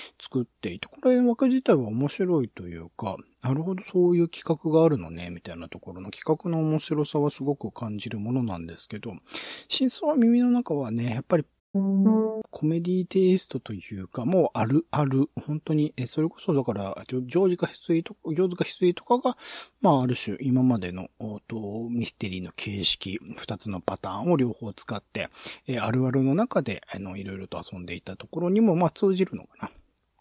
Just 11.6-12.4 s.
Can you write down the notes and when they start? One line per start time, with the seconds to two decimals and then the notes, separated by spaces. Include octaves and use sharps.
11.74 G3
12.05 A3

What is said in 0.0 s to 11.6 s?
作っていて、これ枠自体は面白いというか、なるほどそういう企画があるのね、みたいなところの企画の面白さはすごく感じるものなんですけど、真相は耳の中はね、やっぱり